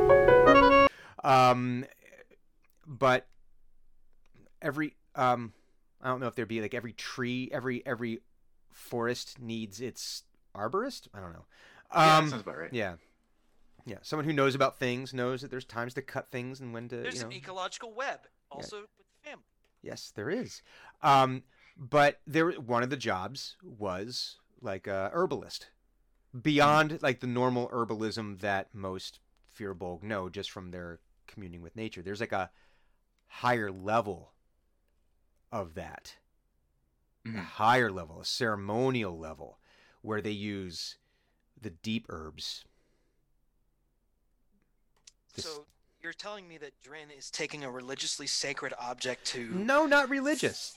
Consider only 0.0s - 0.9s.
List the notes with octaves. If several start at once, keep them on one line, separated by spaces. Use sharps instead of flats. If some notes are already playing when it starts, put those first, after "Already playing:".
Already playing: F#4 G#4
C#5
B4
C#4 D#5
C#5
B4
C#5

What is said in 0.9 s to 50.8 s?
Um, but every um, I don't know if there'd be like every tree, every every forest needs its arborist. I don't know. yeah, Um, that sounds about right. yeah, yeah. Someone who knows about things knows that there's times to cut things and when to. There's you know, an ecological web also with family. Yes, there is. Um, but there, one of the jobs was like a herbalist, beyond like the normal herbalism that most Firbolg know just from their communing with nature. There's like a higher level of that, a Mhm. higher level, a ceremonial level, where they use the deep herbs. This- So you're telling me that Dren is taking a religiously sacred object to No, not religious.